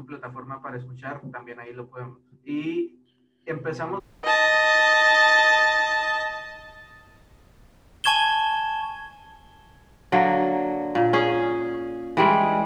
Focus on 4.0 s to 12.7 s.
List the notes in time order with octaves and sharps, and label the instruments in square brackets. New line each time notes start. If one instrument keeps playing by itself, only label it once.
[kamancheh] D#5 A5
[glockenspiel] G#5 A5 C#6 G#6 E7 G7
[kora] D3 F#3 A#3
A#2
C#4 G#4
E3 G3 G#3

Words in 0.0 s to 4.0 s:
plataforma para escuchar, también ahí lo podemos. Y empezamos